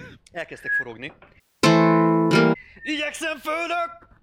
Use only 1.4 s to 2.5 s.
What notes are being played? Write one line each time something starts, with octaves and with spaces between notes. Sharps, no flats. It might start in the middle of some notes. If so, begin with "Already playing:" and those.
E3 A3 A4 C5
E3 G3 A#3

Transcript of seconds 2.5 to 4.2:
Igyekszem, főnök!